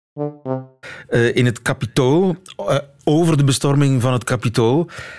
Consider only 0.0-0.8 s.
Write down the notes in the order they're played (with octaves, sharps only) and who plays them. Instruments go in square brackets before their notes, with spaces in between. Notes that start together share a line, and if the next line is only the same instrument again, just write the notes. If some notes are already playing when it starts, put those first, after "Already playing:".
[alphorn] D3
C3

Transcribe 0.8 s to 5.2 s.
uh, in het Capitool. Uh, over de bestorming van het Capitool.